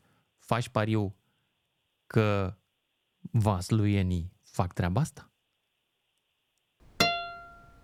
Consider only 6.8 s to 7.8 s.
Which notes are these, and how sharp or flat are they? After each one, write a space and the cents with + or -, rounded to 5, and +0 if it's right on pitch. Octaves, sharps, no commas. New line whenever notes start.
F5 -20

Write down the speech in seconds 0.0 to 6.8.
Faci pariu că vasluienii fac treaba asta?